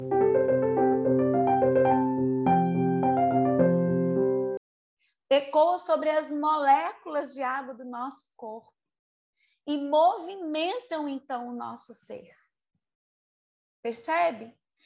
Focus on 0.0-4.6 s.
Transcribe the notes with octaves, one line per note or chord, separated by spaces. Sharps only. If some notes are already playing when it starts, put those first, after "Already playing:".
Already playing: C3 C4
G4
G3 A4
C5
C3 C5
A4
C4 G4
A4
C3 C5
D5
G3 F5
G5
C3 C5
C5
G5
C4 A5
C3
F3 G5
C3
C4 G5
F5
C3 F5
D5
F3 C5
C3
G3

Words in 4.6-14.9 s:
Ecoa sobre as moléculas de água do nosso corpo e movimentam então o nosso ser. Percebe?